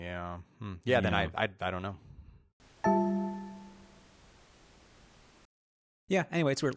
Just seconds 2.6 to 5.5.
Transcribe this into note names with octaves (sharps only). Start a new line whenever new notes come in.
G3 F4 E5 A5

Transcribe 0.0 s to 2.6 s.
Yeah. Hmm. Yeah. Then I, I I don't know.